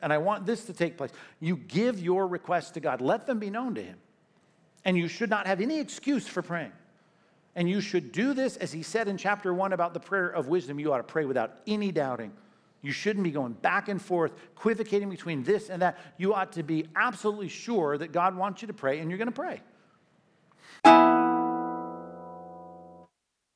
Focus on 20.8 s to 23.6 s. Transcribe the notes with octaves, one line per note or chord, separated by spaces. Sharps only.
F2 D#3 B3 E4 G#5